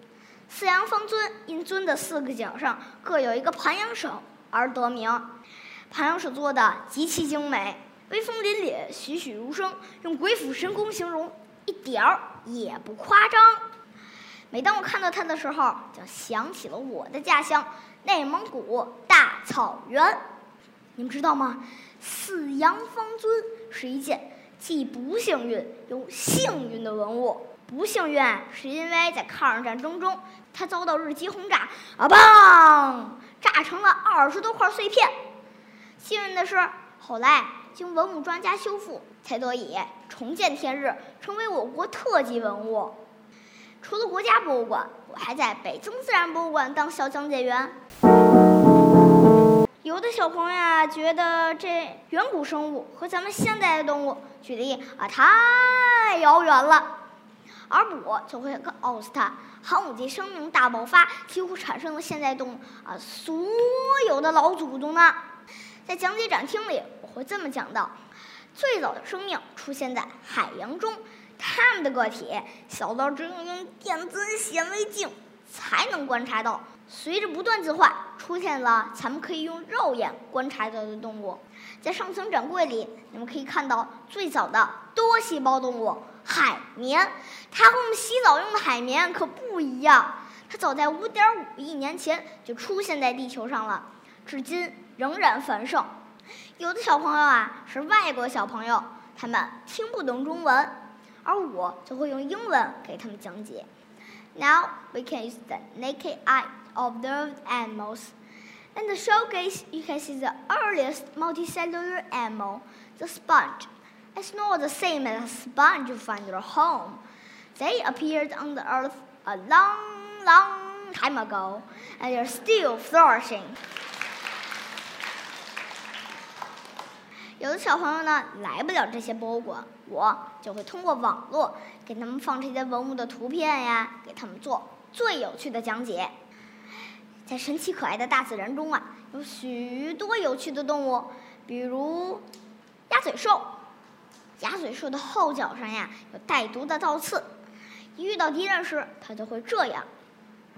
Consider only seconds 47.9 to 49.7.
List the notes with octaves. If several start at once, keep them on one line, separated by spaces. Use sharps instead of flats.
F#3 A3 D#4 F#4 A#4
F#3 A3 D#4 F#4 A#4
C#3 F3 A3 D#4
C#3 F3 A3 D#4
D#3 A3 D#4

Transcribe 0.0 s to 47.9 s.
四羊方尊因尊的四个角上各有一个盘羊手。而得名，盘羊手做的极其精美，威风凛凛，栩栩如生，用鬼斧神工形容一点儿也不夸张。每当我看到它的时候，就想起了我的家乡内蒙古大草原。你们知道吗？四羊方尊是一件既不幸运又幸运的文物。不幸运是因为在抗日战争中，它遭到日机轰炸，啊砰！炸成了二十多块碎片。幸运的是，后来经文物专家修复，才得以重见天日，成为我国特级文物。除了国家博物馆，我还在北京自然博物馆当小讲解员。